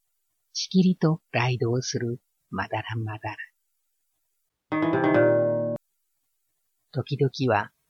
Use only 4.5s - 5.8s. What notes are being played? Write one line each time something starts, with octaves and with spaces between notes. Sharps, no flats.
D#3
E3
C3
D#3
A#2